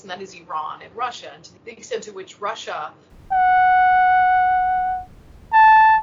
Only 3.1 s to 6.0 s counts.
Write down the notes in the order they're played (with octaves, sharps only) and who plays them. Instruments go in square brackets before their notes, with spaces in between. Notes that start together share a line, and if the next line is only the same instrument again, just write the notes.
[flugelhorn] F#5
A5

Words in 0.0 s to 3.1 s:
and that is Iran and Russia. And to the extent to which Russia